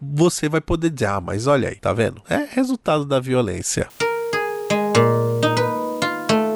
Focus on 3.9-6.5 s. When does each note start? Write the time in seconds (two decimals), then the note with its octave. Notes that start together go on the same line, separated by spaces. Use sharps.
4.00 A#4
4.33 G#4
4.70 G#3
4.95 A#2
5.43 D#4
5.57 B4
6.02 F4
6.29 A3